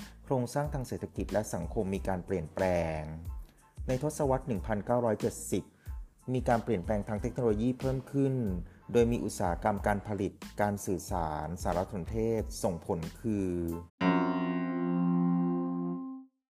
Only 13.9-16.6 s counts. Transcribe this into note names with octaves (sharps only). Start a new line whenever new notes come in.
F#2 F3 C4